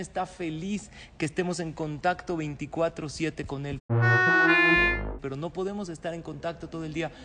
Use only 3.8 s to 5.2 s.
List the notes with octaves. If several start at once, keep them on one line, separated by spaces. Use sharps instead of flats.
A#2
F#4
E3
F4
G#1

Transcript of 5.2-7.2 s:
pero no podemos estar en contacto todo el día.